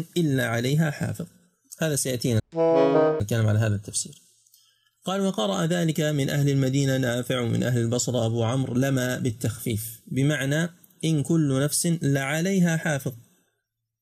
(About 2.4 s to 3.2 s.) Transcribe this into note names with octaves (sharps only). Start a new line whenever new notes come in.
E3
C#3
D#3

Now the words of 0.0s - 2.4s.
إلا عليها حافظ. هذا سيأتينا